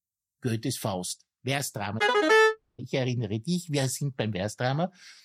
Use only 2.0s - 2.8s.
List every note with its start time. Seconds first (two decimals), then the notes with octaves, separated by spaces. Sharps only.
2.01 G#4
2.08 B4
2.15 G#4
2.22 D#4
2.29 A4